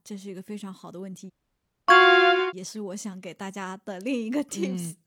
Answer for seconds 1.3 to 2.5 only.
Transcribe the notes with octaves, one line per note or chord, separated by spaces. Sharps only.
F4 F#4 F5 C#6 G#6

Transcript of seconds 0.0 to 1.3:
这是一个非常好的问题。